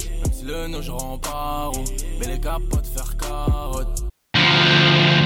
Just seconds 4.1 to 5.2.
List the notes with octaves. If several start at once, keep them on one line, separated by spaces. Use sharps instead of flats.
D2 F3